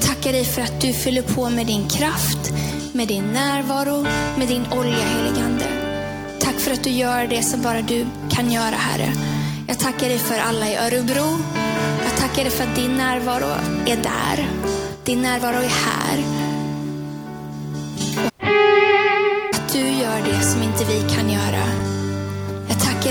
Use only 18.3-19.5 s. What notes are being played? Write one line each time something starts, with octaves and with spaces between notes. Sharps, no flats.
G4 G#4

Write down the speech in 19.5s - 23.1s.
att du gör det som inte vi kan göra. Jag tackar